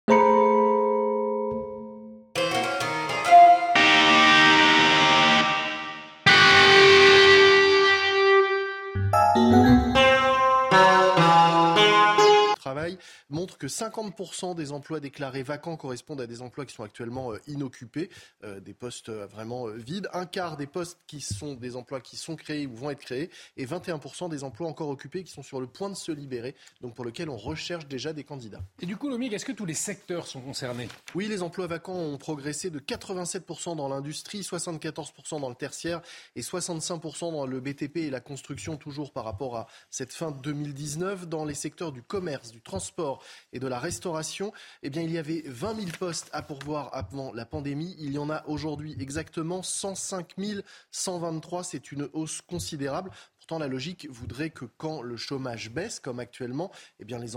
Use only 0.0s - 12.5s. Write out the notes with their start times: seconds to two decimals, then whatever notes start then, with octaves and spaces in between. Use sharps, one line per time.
0.08 A3 G#4 C5 A#5 B5 C#7
2.35 E3 C5
2.51 A#3 F#4
2.64 C#4
2.80 D#3 A3
3.09 F3 G#4 D5 A#5
3.25 E4 F4 C5 F5
3.76 D#4 G4
6.27 G4 F#5
8.95 G2
9.13 D#5 F5 G#5 A5 E6
9.35 A#3 F#4
9.50 G2 B3 G#4 F#5
9.64 C#2 B2 B3 G5 G#6
9.95 C4
10.71 F#3
11.17 E3
11.76 G#3
12.18 G#4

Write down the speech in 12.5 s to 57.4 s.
Travail, montre que 50% des emplois déclarés vacants correspondent à des emplois qui sont actuellement euh, inoccupés, euh, des postes vraiment vides. Un quart des postes qui sont des emplois qui sont créés ou vont être créés, et 21% des emplois encore occupés qui sont sur le point de se libérer, donc pour lesquels on recherche déjà des candidats. Et du coup, Lomi, est-ce que tous les secteurs sont concernés? Oui, les emplois vacants ont progressé de 87% dans l'industrie, 74% dans le tertiaire et 65% dans le BTP et la construction, toujours par rapport à cette fin 2019. Dans les secteurs du commerce, du transport et de la restauration, eh il y avait 20 000 postes à pourvoir avant la pandémie. Il y en a aujourd'hui exactement 105 123. C'est une hausse considérable. Pour Pourtant, la logique voudrait que quand le chômage baisse, comme actuellement, eh bien, les